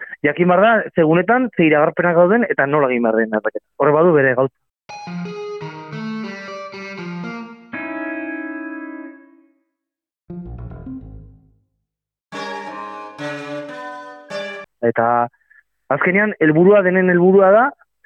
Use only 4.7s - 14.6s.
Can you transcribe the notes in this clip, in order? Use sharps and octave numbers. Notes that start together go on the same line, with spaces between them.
G#5
F3
G#4
D#3
A3
G3
D5
G3
F3
A#3
C#4 D#4 E4
F3
A#1
A#1
E1
C4
G#1
G3 C#4 A#4
G#2
C#3
B3
G3 D5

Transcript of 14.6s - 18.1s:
Eta azkenean, helburua denen helburua da,